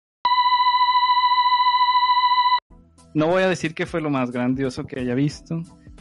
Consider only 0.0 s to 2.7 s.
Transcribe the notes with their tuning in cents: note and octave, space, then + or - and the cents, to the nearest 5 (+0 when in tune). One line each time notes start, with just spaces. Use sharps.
B5 +10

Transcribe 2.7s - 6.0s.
No voy a decir que fue lo más grandioso que haya visto.